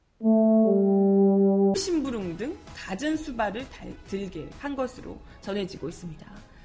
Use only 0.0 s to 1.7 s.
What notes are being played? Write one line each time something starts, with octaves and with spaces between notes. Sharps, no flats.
A3
G3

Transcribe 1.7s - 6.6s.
심부름 등 갖은 수발을 달, 들게 한 것으로 전해지고 있습니다.